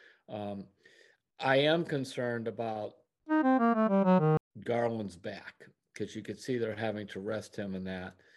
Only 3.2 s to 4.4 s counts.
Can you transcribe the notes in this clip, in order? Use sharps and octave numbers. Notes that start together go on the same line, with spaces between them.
D#4
C4
A#3
A3
G3
F#3
D#3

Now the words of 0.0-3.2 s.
Um, I am concerned about